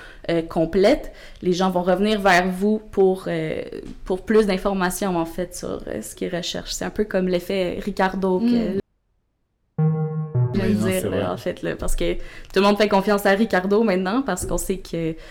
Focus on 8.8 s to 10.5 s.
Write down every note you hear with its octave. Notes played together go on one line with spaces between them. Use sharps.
D#3
B2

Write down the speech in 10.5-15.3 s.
j'aime dire, en fait, là, parce que tout le monde fait confiance à Ricardo maintenant, parce qu'on sait que